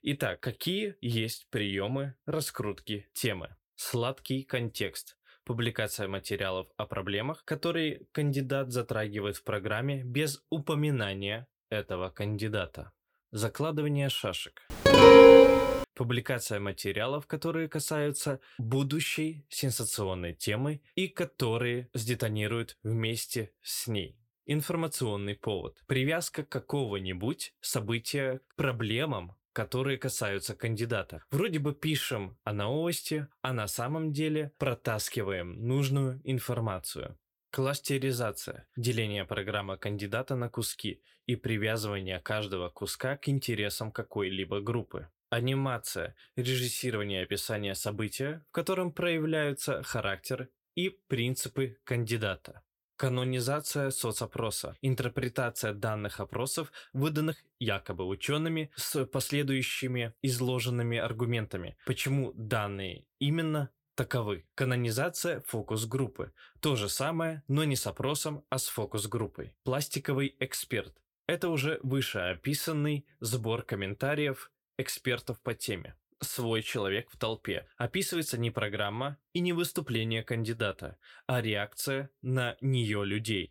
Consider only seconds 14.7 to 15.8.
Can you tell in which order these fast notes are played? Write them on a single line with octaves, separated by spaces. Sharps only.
C#5 C#4 B4 C4 A#4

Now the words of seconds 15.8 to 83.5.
Публикация материалов, которые касаются будущей сенсационной темы и которые сдетонируют вместе с ней. Информационный повод. Привязка какого-нибудь события к проблемам, которые касаются кандидата. Вроде бы пишем о новости, а на самом деле протаскиваем нужную информацию. Кластеризация– деление программы кандидата на куски и привязывание каждого куска к интересам какой-либо группы. Анимация– режиссирование описания события, в котором проявляются характер и принципы кандидата. Канонизация соцопроса. Интерпретация данных опросов, выданных якобы учеными с последующими изложенными аргументами. Почему данные именно таковы. Канонизация фокус-группы. То же самое, но не с опросом, а с фокус-группой. Пластиковый эксперт. Это уже вышеописанный сбор комментариев экспертов по теме. Свой человек в толпе. Описывается не программа и не выступление кандидата, а реакция на нее людей.